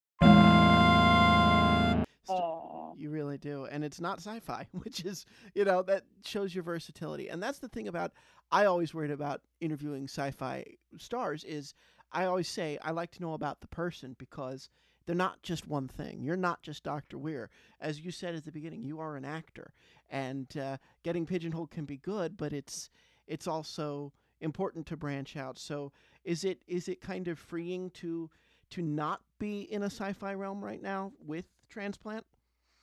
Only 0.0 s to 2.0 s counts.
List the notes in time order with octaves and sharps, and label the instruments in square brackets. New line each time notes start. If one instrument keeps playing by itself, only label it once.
[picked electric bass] E2 A2 [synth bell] E3 G#3 [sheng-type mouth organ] F5 [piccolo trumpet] C6